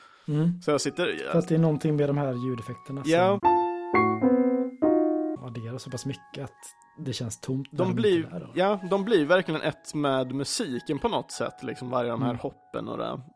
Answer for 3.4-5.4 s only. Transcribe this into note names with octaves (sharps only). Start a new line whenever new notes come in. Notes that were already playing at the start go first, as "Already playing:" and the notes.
F4 A5
A2 F#4 C#6 C7
B3 C4
D#4 F4 F#4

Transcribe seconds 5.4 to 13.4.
som adderar så pass mycket att det känns tomt. De blir, är där ja, de blir verkligen ett med musiken på något sätt, liksom varje av de här Mm. hoppen och det.